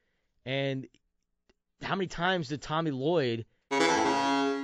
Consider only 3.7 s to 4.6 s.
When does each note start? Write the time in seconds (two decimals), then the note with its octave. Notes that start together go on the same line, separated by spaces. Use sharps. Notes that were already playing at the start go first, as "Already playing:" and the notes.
3.71 C#3
3.79 E3
3.88 F2
3.96 A2
4.04 C#3